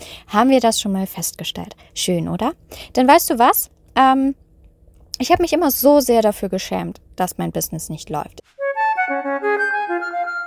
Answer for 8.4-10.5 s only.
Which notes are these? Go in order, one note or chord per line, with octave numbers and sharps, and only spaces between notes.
C#5
A5
F#5
C#4
C#4
G#4
G6
G#5
F4
F6
F5
F6